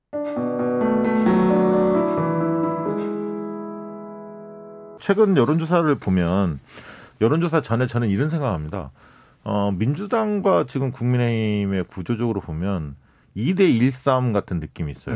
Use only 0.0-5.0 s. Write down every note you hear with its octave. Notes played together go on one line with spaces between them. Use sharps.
D4
B2
B2
A3
A3
F#3
D4
D4
E4
E3
E4
E4
G#3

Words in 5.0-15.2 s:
최근 여론조사를 보면 여론조사 전에 저는 이런 생각합니다. 어, 민주당과 지금 국민의힘의 구조적으로 보면 2대 1 싸움 같은 느낌이 있어요.